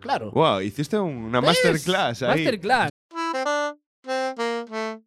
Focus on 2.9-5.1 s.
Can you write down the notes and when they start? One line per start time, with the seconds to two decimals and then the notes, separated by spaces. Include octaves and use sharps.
3.14 E4
3.33 C4
3.45 D4
4.07 C4
4.38 A#3
4.69 A3